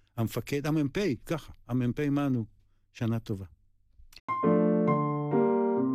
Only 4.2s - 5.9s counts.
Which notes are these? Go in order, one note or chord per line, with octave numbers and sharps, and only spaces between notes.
C6
F3 A3 D4
D3 C6
G3 A#3
C3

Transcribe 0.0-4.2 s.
המפקד, המ"פ, ככה, המ"פ מנו, שנה טובה.